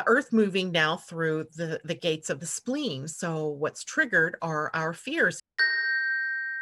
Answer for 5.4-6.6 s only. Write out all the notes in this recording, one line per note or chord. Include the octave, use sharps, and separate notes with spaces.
G6 A#6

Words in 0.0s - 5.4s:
earth moving now through the the gates of the spleen. So what's triggered are our fears